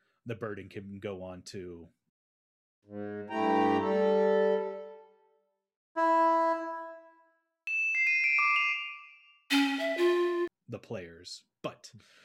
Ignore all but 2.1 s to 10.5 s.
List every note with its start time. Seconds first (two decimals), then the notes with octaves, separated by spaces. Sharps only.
2.85 G#2
3.30 G2 A3 E4 G4 G5 A#5
3.81 G3 A4
5.96 E4
7.67 E7
7.95 C7
8.07 D#7
8.24 D7
8.39 D6
8.56 F7
9.51 C#4
9.79 E5
9.97 F4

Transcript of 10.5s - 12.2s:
the players. But